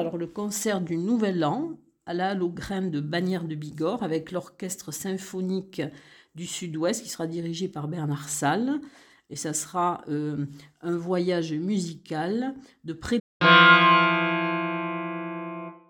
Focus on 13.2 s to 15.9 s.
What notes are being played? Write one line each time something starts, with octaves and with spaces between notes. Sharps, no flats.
E3 F3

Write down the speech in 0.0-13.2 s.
alors le concert du Nouvel An à la de Bagnères de Bigorre avec l'orchestre symphonique du Sud-Ouest qui sera dirigé par Bernard Salle. Et ça sera euh, un voyage musical de près